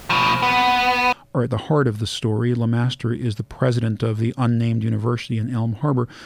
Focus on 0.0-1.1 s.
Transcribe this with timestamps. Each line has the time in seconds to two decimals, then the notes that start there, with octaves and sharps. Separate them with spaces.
0.10 B2 F3
0.42 B3